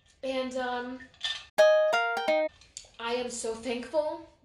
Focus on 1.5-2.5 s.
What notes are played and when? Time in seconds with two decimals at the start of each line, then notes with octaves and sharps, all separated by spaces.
1.58 D#5 G#5
1.93 A#4 F5
2.17 G5
2.28 D#4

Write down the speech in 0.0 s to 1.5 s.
And um,